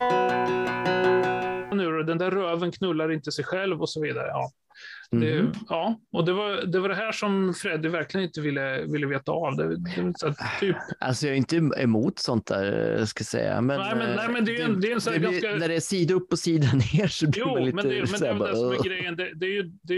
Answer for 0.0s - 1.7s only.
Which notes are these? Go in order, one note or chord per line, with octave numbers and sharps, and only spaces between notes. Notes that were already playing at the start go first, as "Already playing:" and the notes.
Already playing: B3
F#3
B2
F#3
B2
F#3
B2
F#3
B2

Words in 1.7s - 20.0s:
nu och den där röven knullar inte sig själv och så vidare. Ja. Det, Mhm. ja, och det var, det var det här som Freddy verkligen inte ville, ville veta av. Det, det, så typ, Alltså jag är inte emot sånt där, ska jag säga. Men, Nej, men- nej, men det är eh, en- det är en sån ganska- När det är sida upp och sida ner så blir Jo, man lite men det, men det är det som är grejen. Det, det är ju det